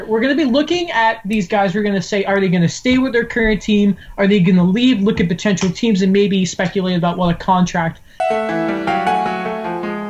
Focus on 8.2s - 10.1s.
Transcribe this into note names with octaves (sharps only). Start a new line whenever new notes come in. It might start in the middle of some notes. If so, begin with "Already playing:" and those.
Already playing: E5 F#5
A3
E3
G3
F#3 F5 G5
A3 F#5 G#5
F#3
A3
F3
G#3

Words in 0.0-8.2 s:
We're going to be looking at these guys. We're going to say, are they going to stay with their current team? Are they going to leave? Look at potential teams and maybe speculate about what a contract